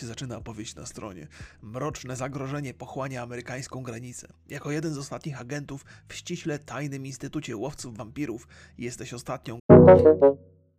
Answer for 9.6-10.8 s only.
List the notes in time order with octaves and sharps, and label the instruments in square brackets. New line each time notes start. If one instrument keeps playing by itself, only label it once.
[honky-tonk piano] F#2 D#3 B3 F#4 B4 [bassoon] G#3
[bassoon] F#3
D#3
C#3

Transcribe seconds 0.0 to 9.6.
się zaczyna opowieść na stronie. Mroczne zagrożenie pochłania amerykańską granicę. Jako jeden z ostatnich agentów w ściśle tajnym instytucie łowców wampirów jesteś ostatnią